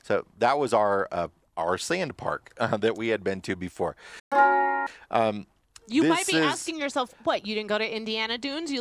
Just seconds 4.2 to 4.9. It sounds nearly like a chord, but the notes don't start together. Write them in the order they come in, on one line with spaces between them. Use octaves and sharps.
C#4 F4 A#4